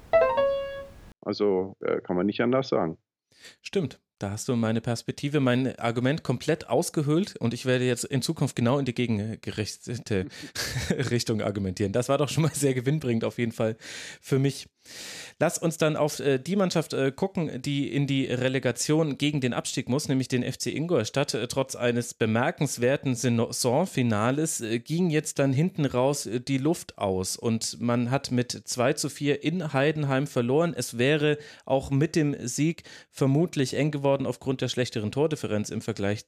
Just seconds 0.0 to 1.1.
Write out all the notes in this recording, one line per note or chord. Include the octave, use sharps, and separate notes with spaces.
E5
C5
A#5
C#5